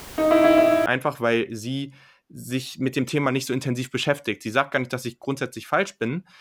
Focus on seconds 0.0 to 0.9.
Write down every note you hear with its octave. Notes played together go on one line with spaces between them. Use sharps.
D#4
E4
E4
E4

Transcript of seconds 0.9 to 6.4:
Einfach weil sie sich mit dem Thema nicht so intensiv beschäftigt. Sie sagt gar nicht, dass ich grundsätzlich falsch bin,